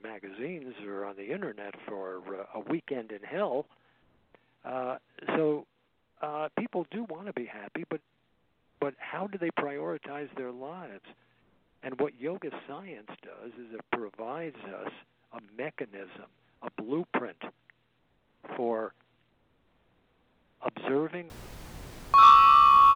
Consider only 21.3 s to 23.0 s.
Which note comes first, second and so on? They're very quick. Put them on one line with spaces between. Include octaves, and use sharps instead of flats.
C#6 E6 D6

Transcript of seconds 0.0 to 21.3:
magazines or on the internet for uh, a weekend in hell. Uh, so uh, people do want to be happy, but but how do they prioritize their lives? And what yoga science does is it provides us a mechanism, a blueprint for observing